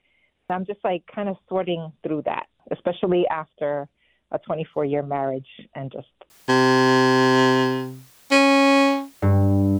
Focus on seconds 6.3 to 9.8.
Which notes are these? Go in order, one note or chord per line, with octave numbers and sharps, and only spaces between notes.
C3
C#4
G2